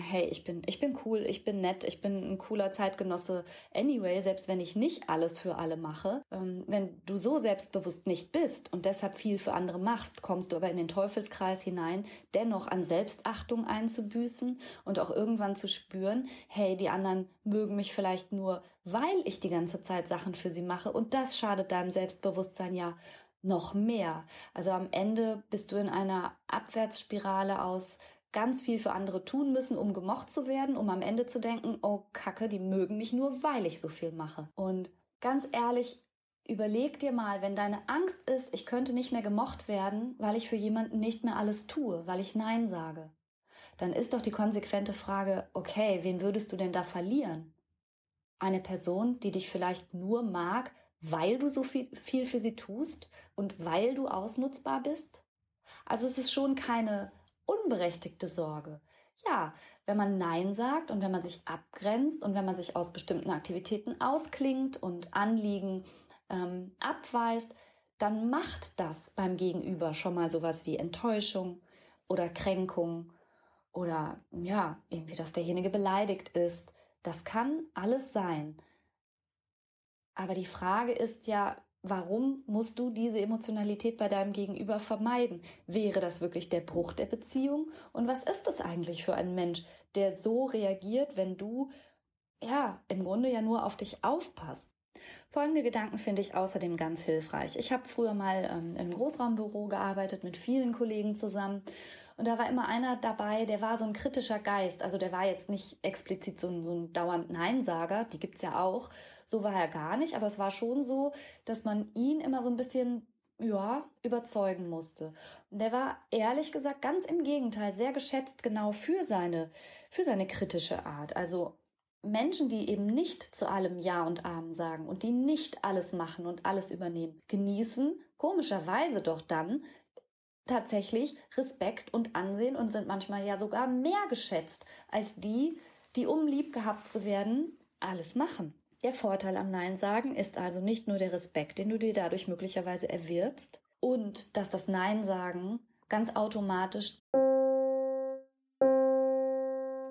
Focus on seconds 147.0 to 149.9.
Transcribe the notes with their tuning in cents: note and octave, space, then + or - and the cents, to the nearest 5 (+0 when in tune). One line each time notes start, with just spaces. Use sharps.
C4 +25
C4 +20